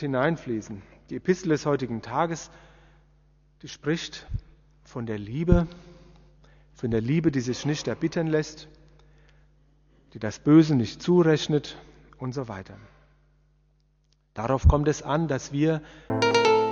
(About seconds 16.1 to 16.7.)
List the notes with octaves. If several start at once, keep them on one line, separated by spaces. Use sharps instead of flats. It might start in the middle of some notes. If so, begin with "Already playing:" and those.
Already playing: A2 A3 C4
A#4
A#4
A4